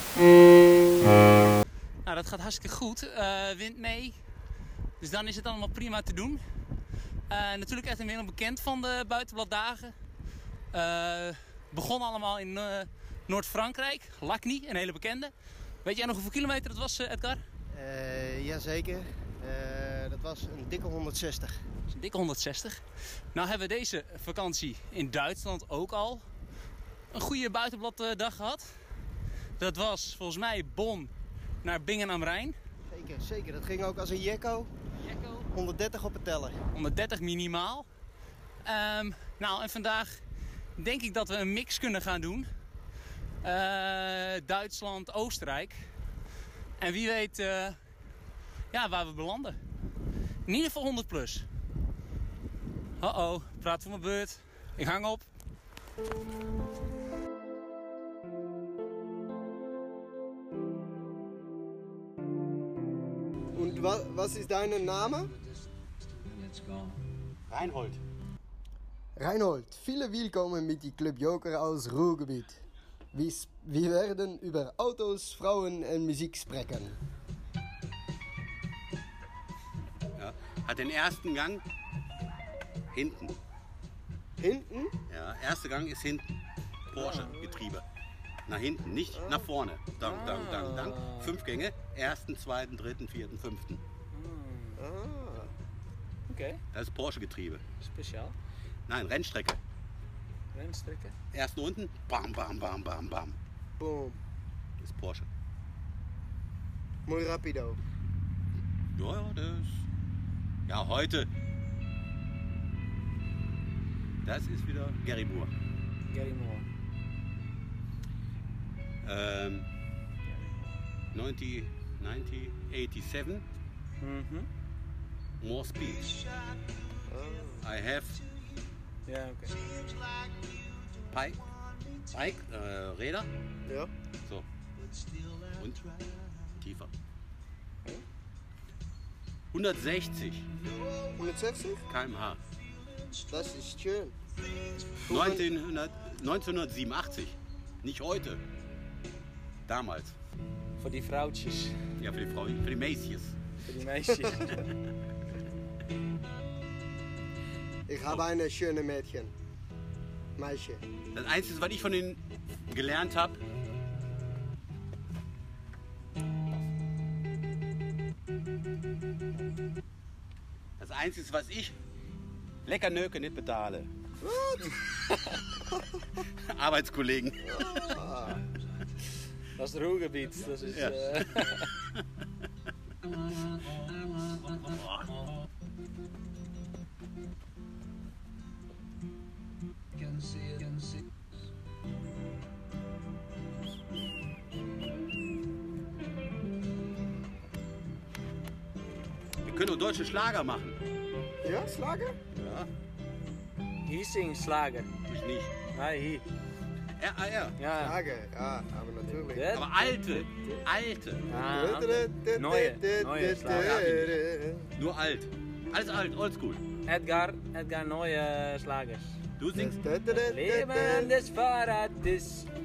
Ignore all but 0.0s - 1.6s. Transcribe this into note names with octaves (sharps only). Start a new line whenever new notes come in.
F3
G#2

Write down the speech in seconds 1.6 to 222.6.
Nou, dat gaat hartstikke goed. Wind mee. Dus dan is het allemaal prima te doen. Natuurlijk Ed en Willem bekend van de buitenbladdagen. Begon allemaal in eh, Noord-Frankrijk. Lacny, een hele bekende. Weet jij nog hoeveel kilometer het was, eh, Edgar? Eh jazeker. Dat was een dikke 160. Dat is een dikke 160. Nou hebben we deze vakantie in Duitsland ook al een goede buitenbladdag gehad. Dat was volgens mij Bonn naar Bingen am Rijn. Zeker, zeker. Dat ging ook als een jekko. 130 op het teller. 130 minimaal. Ehm, nou, en vandaag denk ik dat we een mix kunnen gaan doen. Eh, Duitsland, Oostenrijk. En wie weet eh, ja, waar we belanden. In ieder geval 100 plus. Uh-oh, praat voor mijn beurt. Ik hang op. Und wa was ist dein Name? Reinhold. Reinhold, viele willkommen mit die Club Joker aus Ruhrgebiet. Wir, werden über Autos, Frauen und Musik sprechen. Ja, hat den ersten Gang hinten. Hinten? Ja, erster Gang ist hinten. Porsche-Getriebe. Nach hinten, nicht nach vorne. Dang, dang, dang, dang. Fünf Gänge. Ersten, zweiten, dritten, vierten, fünften. Ah, Oké, Das ist Porsche-Getriebe. speciaal. Nein, Rennstrecke. Renstrekken. Ersten unten, bam, bam, bam, bam, bam. boom. Das ist Porsche. Muy rapido. Ja, ja, das. Ja, heute. Das ist wieder Gary Moore. Gary Moore. Ähm, 90, 90, 87. Mhm. More speed. I have Ja, oké. Pike, Pike äh, Räder. Ja. So. Und tiefer. 160 160? km/h. Das ist schön. 1900, 1987. Nicht heute. Damals. Voor die vrouwtjes. Ja, für die Frau, für die Mäßjes. Voor die meisjes. Ich habe eine schöne Mädchen. Meisje. Das Einzige, was ich von denen gelernt habe, das Einzige, was ich lecker Nöke nicht bezahle. Arbeitskollegen. Dat is het Ruhrgebied. Dat is, Ja. eh, Deutsche Schlager machen. Ja, Slager? Ja, Hier zingen slager. ich nicht. Nee, hier. RAR. Ja. Slager, ja, aber natürlich. Aber alte, alte. Ah, Neue, neue Slager. Nur alt. Alles alt, oldschool. Edgar, Edgar neue slagers. Du singst. Leben des Fahrrades